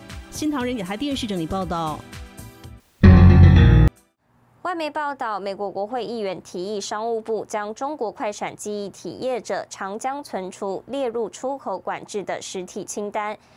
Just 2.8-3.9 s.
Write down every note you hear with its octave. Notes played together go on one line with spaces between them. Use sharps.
F#1 F2 C#3 F#3
F3
F3
E3
A#1 A#2 D#3